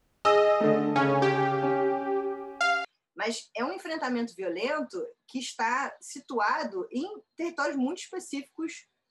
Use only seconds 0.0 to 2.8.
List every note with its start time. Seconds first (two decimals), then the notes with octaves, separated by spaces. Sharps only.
0.25 G#4 D#5 E6
0.60 D3 A3
0.96 C#3 C#4
1.22 G4
1.62 C#4
2.61 F5